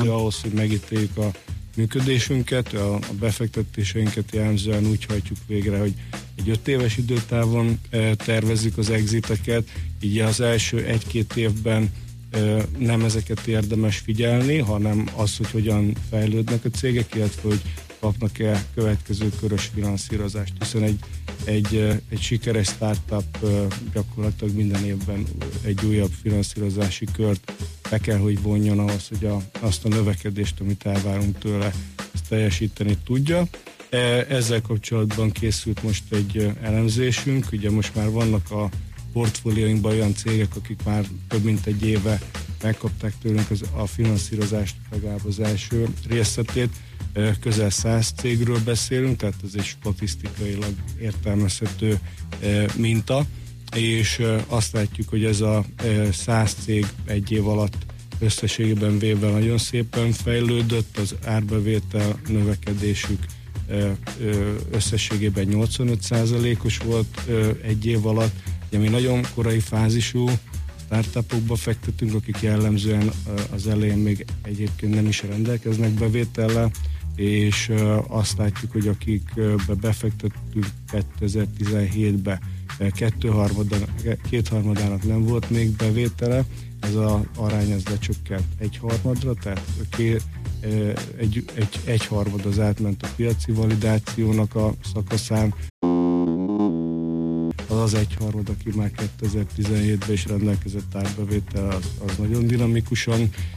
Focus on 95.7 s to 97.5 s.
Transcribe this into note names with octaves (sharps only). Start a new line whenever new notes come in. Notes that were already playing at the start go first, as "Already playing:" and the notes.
F2
E2
F#2
G#2
G#2
E2